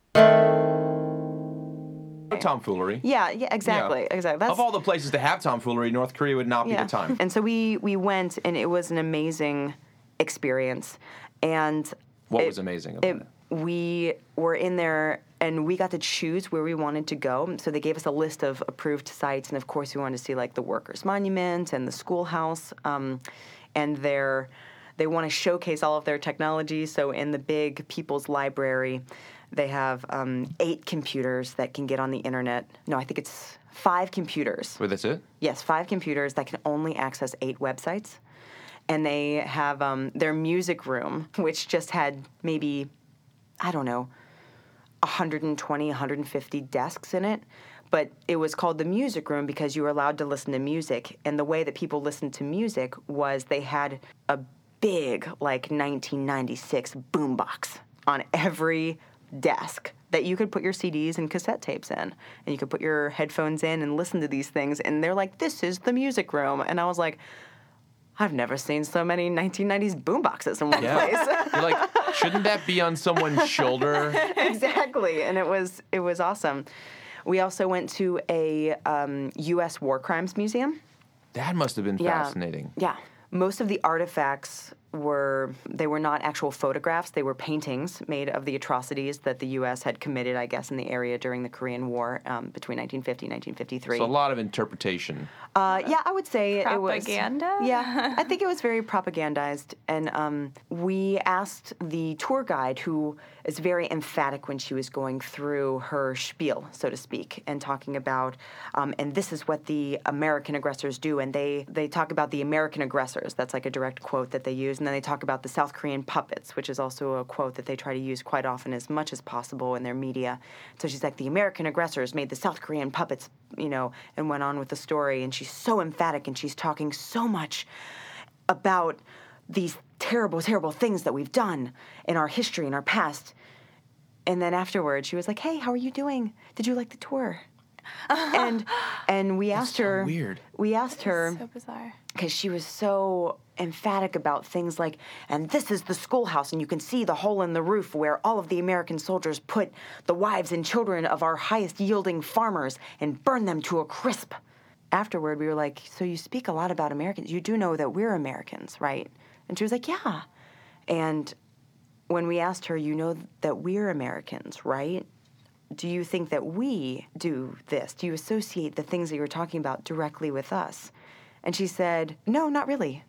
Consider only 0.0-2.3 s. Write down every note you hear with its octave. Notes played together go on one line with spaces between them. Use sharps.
D#3 A3 C4 E4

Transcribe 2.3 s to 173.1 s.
no tomfoolery. Yeah, yeah, exactly, Yeah. exactly. That's of all the places to have tomfoolery, North Korea would not be the time. and so we we went, and it was an amazing experience. And What it- was amazing about it? We were in there, and we got to choose where we wanted to go. So they gave us a list of approved sites, and of course, we wanted to see like the Workers' Monument and the schoolhouse, um, and their. They want to showcase all of their technology. So in the big People's Library, they have um, eight computers that can get on the internet. No, I think it's five computers. Wait, that's it? Yes, five computers that can only access eight websites. And they have um, their music room, which just had maybe, I don't know, 120, 150 desks in it. But it was called the music room because you were allowed to listen to music. And the way that people listened to music was they had a big, like 1996 boombox on every desk that you could put your CDs and cassette tapes in. And you could put your headphones in and listen to these things. And they're like, this is the music room. And I was like, I've never seen so many 1990s boomboxes in one place. You're like, shouldn't that be on someone's shoulder? exactly, and it was it was awesome. We also went to a um, U.S. war crimes museum. That must have been Yeah. fascinating. Yeah, most of the artifacts were they were not actual photographs; they were paintings made of the atrocities that the U.S. had committed, I guess, in the area during the Korean War um, between 1950 and 1953. So a lot of interpretation. Uh, yeah, I would say it was. Propaganda? was. Yeah, I think it was very propagandized. And um, we asked the tour guide, who is very emphatic when she was going through her spiel, so to speak, and talking about, um, and this is what the American aggressors do. And they, they talk about the American aggressors. That's like a direct quote that they use. And then they talk about the South Korean puppets, which is also a quote that they try to use quite often as much as possible in their media. So she's like, the American aggressors made the South Korean puppets, you know, and went on with the story. And she's so emphatic and she's talking so much about these terrible, terrible things that we've done in our history, in our past. And then afterwards, she was like, "Hey, how are you doing? Did you like the tour?" and and we asked so her. weird. We asked her So bizarre. because she was so emphatic about things like, and this is the schoolhouse, and you can see the hole in the roof where all of the American soldiers put the wives and children of our highest yielding farmers and burn them to a crisp. Afterward, we were like, So you speak a lot about Americans. You do know that we're Americans, right? And she was like, Yeah. And when we asked her, You know that we're Americans, right? do you think that we do this? Do you associate the things that you were talking about directly with us? And she said, No, not really.